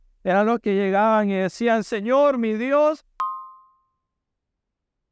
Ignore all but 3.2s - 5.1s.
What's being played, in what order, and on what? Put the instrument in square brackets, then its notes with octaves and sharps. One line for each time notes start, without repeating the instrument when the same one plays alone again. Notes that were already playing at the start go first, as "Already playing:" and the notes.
Already playing: [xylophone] C6 D#6